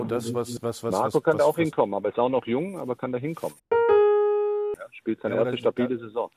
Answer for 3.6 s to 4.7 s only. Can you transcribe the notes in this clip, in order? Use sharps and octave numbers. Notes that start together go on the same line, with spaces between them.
A#4
G#4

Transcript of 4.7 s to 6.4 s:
Ja. Spielt seine Ja, erste stabile da- Saison.